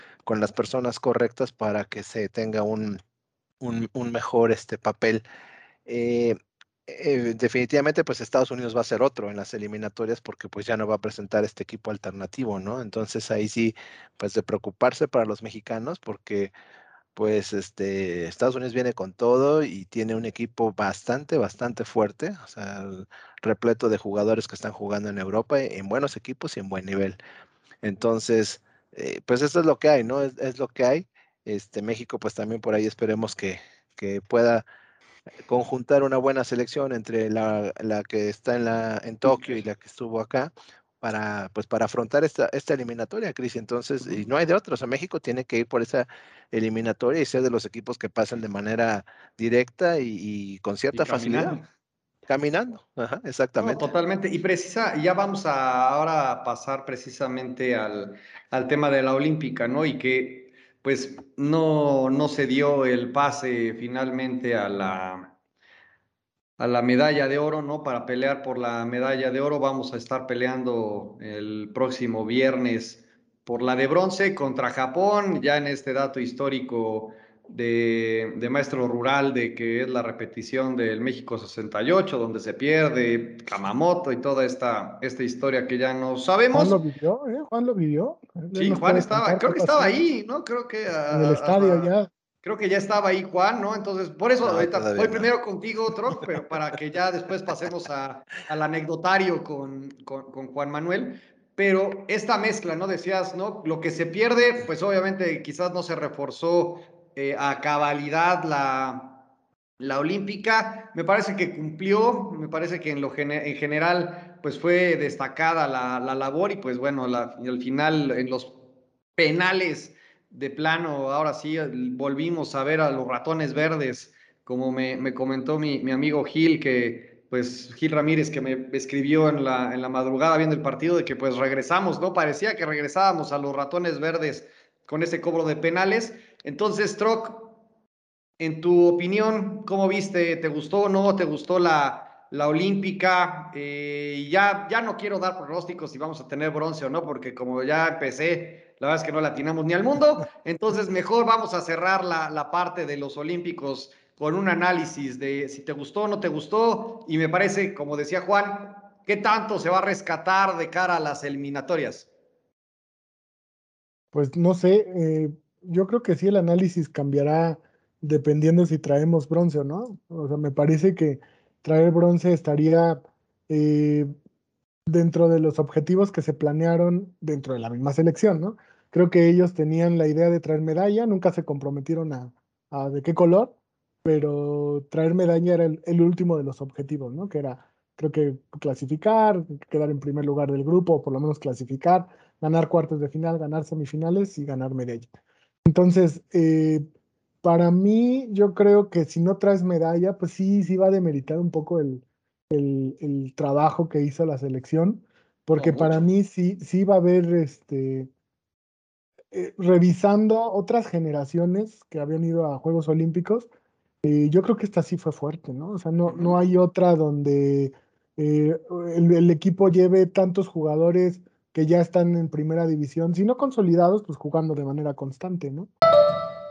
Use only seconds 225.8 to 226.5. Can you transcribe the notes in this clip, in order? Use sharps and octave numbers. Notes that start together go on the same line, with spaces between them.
E5
D5